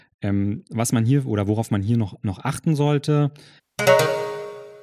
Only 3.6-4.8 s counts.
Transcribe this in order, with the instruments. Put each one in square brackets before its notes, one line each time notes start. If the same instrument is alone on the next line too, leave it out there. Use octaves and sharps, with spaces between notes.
[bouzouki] G#3
[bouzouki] F#3 [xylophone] G#4 D#5 A#5 C#6 F#6
[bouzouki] D#3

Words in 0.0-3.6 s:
Ähm, was man hier oder worauf man hier noch, noch achten sollte,